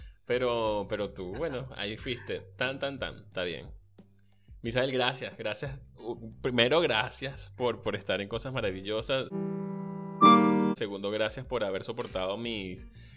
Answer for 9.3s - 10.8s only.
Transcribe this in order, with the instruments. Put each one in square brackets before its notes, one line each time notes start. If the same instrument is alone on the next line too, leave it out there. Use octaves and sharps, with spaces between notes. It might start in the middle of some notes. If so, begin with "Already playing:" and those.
Already playing: [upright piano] E3 G3
[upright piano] D#3 G3 A#3 [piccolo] D6